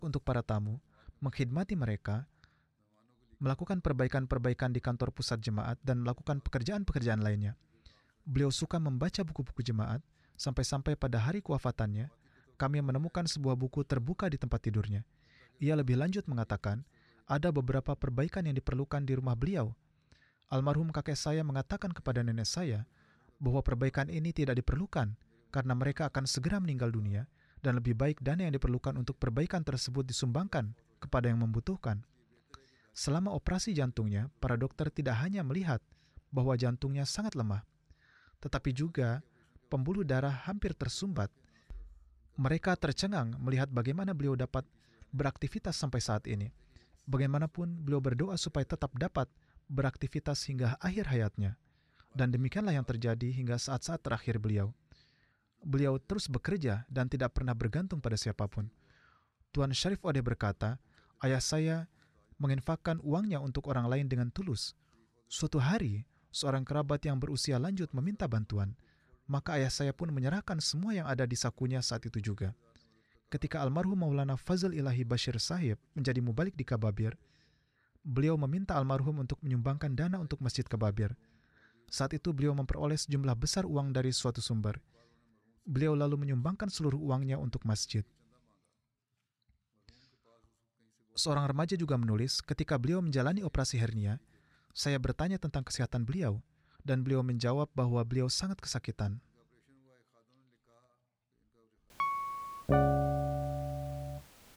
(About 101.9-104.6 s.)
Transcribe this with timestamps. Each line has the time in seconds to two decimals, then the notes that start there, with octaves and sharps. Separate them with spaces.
102.00 C#6
102.69 C#2 C#3 D5 F#5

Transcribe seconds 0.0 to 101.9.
untuk para tamu, mengkhidmati mereka, melakukan perbaikan-perbaikan di kantor pusat jemaat, dan melakukan pekerjaan-pekerjaan lainnya. Beliau suka membaca buku-buku jemaat, sampai-sampai pada hari kewafatannya, kami menemukan sebuah buku terbuka di tempat tidurnya. Ia lebih lanjut mengatakan, ada beberapa perbaikan yang diperlukan di rumah beliau. Almarhum kakek saya mengatakan kepada nenek saya bahwa perbaikan ini tidak diperlukan karena mereka akan segera meninggal dunia dan lebih baik dana yang diperlukan untuk perbaikan tersebut disumbangkan kepada yang membutuhkan. Selama operasi jantungnya, para dokter tidak hanya melihat bahwa jantungnya sangat lemah, tetapi juga pembuluh darah hampir tersumbat. Mereka tercengang melihat bagaimana beliau dapat beraktivitas sampai saat ini. Bagaimanapun, beliau berdoa supaya tetap dapat beraktivitas hingga akhir hayatnya. Dan demikianlah yang terjadi hingga saat-saat terakhir beliau beliau terus bekerja dan tidak pernah bergantung pada siapa pun. Tuan Syarif Ode berkata, ayah saya menginfakkan uangnya untuk orang lain dengan tulus. Suatu hari, seorang kerabat yang berusia lanjut meminta bantuan, maka ayah saya pun menyerahkan semua yang ada di sakunya saat itu juga. Ketika almarhum Maulana Fazl Ilahi Bashir Sahib menjadi mubalik di Kababir, beliau meminta almarhum untuk menyumbangkan dana untuk Masjid Kababir. Saat itu beliau memperoleh sejumlah besar uang dari suatu sumber– Beliau lalu menyumbangkan seluruh uangnya untuk masjid. Seorang remaja juga menulis, ketika beliau menjalani operasi hernia, saya bertanya tentang kesehatan beliau, dan beliau menjawab bahwa beliau sangat kesakitan.